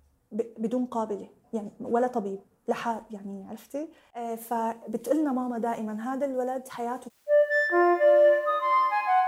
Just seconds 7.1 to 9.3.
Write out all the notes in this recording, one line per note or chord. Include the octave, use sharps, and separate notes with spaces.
D5
A6
F4
D5
D#6
C6
G#5
F#5